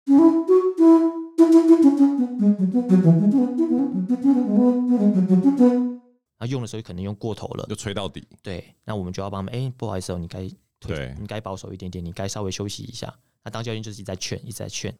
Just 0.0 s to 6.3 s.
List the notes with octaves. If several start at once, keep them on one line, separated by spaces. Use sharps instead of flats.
C#4
E4
F#4
E4
E4
E4
E4
C#4
C#4
B3
G#3
F#3
B3
F#3
E3
G#3
C#4
B3
E4
B3
C#4
F#3
B3
C#4
B3
G#3
B3
B3
G#3
F#3
F#3
C#4
B3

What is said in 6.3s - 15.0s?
那用的时候可能用过头了，就吹到底。对，那我们就要帮他们，哎，不好意思哦，你该对，你该保守一点点，你该稍微休息一下。那当教练就是一直在劝，一直在劝。